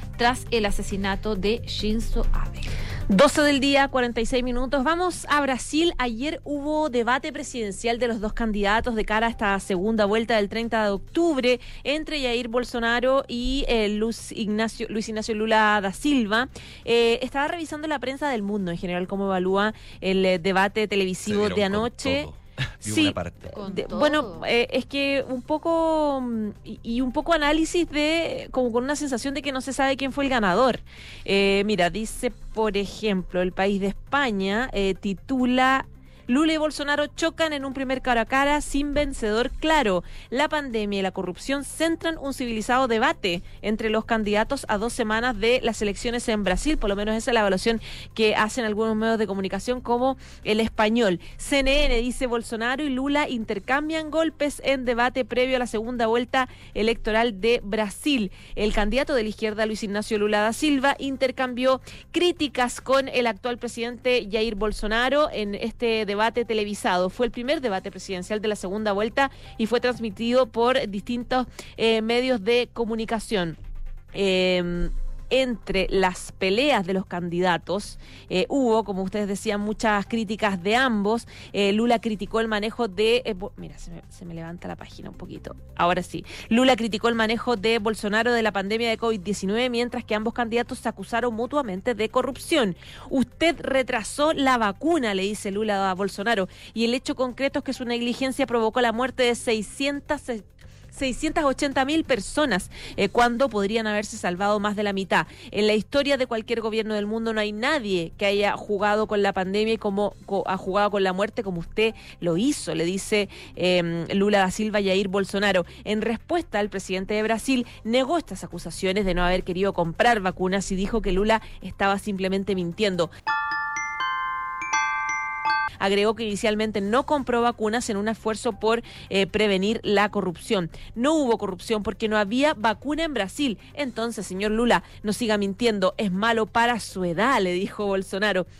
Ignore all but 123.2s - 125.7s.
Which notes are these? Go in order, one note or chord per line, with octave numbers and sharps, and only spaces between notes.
A5 D6 F6 A6
A6
C7
C6 G6
D7
A5 D6 G6 C7
C7
A5 D6 G6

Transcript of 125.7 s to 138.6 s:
Agregó que inicialmente no compró vacunas en un esfuerzo por eh, prevenir la corrupción. No hubo corrupción porque no había vacuna en Brasil Entonces, señor Lula, no siga mintiendo, es malo para su edad, le dijo Bolsonaro.